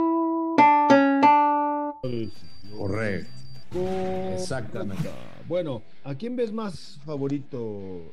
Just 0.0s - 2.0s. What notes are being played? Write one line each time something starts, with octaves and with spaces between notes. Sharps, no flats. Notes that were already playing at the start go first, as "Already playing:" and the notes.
Already playing: E4
D4
C#4
D4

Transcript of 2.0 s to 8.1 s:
decisión. Correcto. Exactamente. Bueno, ¿a quién ves más favorito